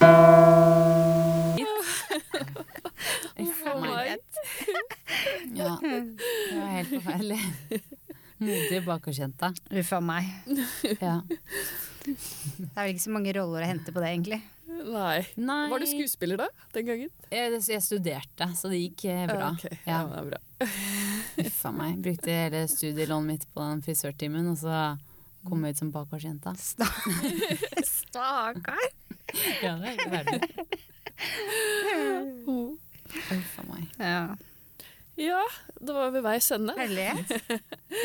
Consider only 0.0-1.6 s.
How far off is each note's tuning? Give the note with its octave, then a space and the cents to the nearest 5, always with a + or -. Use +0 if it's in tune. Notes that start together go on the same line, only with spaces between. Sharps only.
E3 +0 F4 -45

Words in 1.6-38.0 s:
hit. Uff a meg. Ja, det var helt forferdelig. Modige bakgårdsjenta. Uff a meg. Ja. Det er vel ikke så mange roller å hente på det, egentlig. Nei. Nei. Var du skuespiller da, den gangen? Jeg, jeg studerte, så det gikk eh, bra. Okay. ja, Ja, det er bra. Uff a meg. Brukte hele studielånet mitt på den frisørtimen, og så kom jeg ut som bakgårdsjenta. Sta- Stakkar. Ja, det er ikke verdig. Uff a meg. Ja. Ja, det var ved veis ende. Herlighet. Det